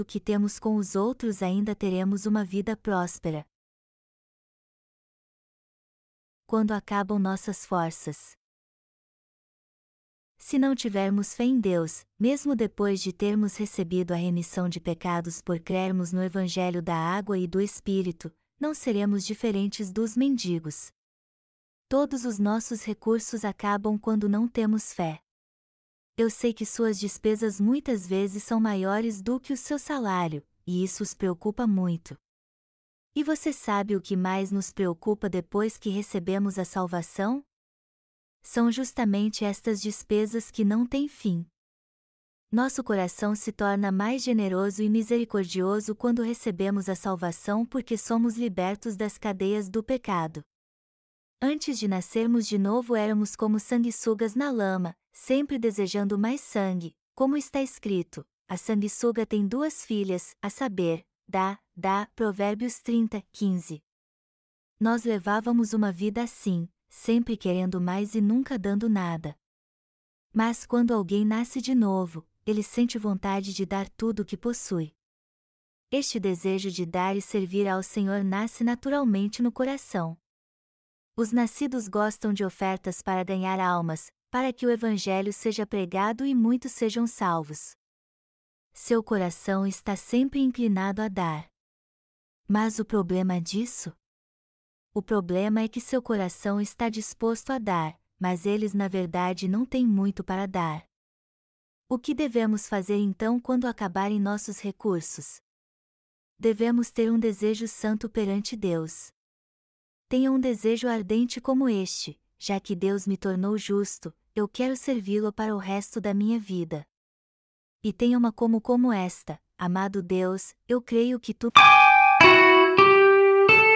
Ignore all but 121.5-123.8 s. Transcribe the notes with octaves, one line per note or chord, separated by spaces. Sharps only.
G5 G#5 D6
E4 F#4
G4
A4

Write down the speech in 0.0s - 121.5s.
que temos com os outros, ainda teremos uma vida próspera. Quando acabam nossas forças. Se não tivermos fé em Deus, mesmo depois de termos recebido a remissão de pecados por crermos no Evangelho da água e do Espírito, não seremos diferentes dos mendigos. Todos os nossos recursos acabam quando não temos fé. Eu sei que suas despesas muitas vezes são maiores do que o seu salário, e isso os preocupa muito. E você sabe o que mais nos preocupa depois que recebemos a salvação? São justamente estas despesas que não têm fim. Nosso coração se torna mais generoso e misericordioso quando recebemos a salvação porque somos libertos das cadeias do pecado. Antes de nascermos de novo éramos como sanguessugas na lama, sempre desejando mais sangue, como está escrito: a sanguessuga tem duas filhas, a saber, dá, dá, Provérbios 30, 15. Nós levávamos uma vida assim, sempre querendo mais e nunca dando nada. Mas quando alguém nasce de novo, ele sente vontade de dar tudo o que possui. Este desejo de dar e servir ao Senhor nasce naturalmente no coração. Os nascidos gostam de ofertas para ganhar almas, para que o Evangelho seja pregado e muitos sejam salvos. Seu coração está sempre inclinado a dar. Mas o problema disso? O problema é que seu coração está disposto a dar, mas eles na verdade não têm muito para dar. O que devemos fazer então quando acabarem nossos recursos? Devemos ter um desejo santo perante Deus. Tenha um desejo ardente como este, já que Deus me tornou justo, eu quero servi-lo para o resto da minha vida. E tenha uma como como esta, amado Deus, eu creio que tu